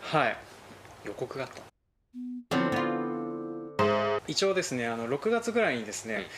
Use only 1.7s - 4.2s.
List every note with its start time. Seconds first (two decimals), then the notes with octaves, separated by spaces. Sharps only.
2.14 B3
2.51 D3 F3 F#3 B3 C4 E4
2.72 B3 F4
3.79 G#2 C5 E5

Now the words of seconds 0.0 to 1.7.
はい予告があった。